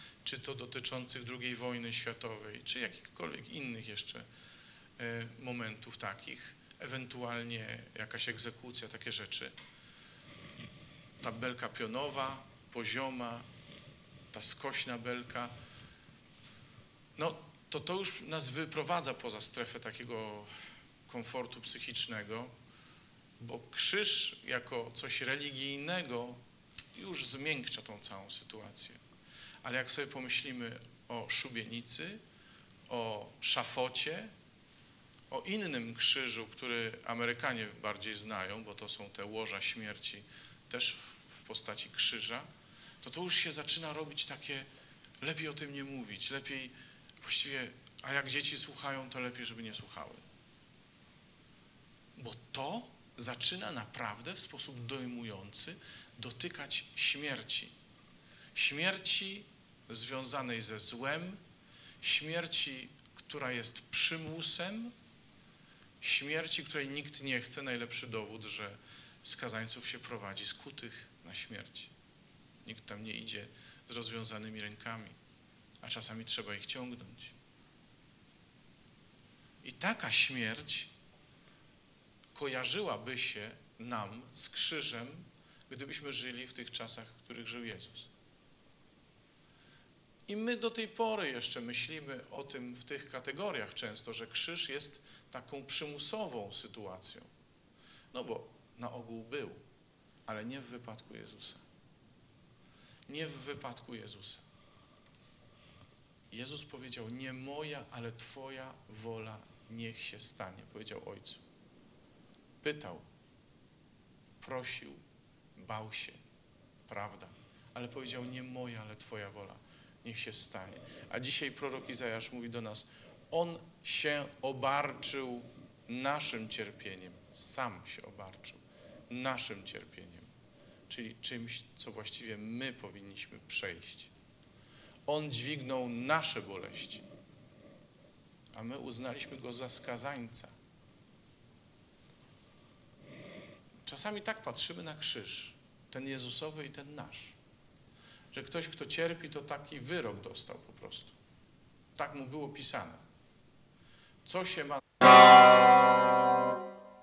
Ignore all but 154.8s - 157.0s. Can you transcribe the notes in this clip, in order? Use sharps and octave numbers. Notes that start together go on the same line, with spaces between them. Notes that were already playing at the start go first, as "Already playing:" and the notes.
B2 G3 C4